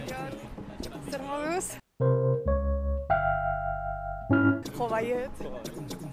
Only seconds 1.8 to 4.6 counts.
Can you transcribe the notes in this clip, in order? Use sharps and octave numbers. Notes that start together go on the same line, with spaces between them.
C3 A#4 C5
C#2 C#5
G1 E5 F5 G5 F6
G#2 C#4 E4 F6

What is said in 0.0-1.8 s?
Zer moduz?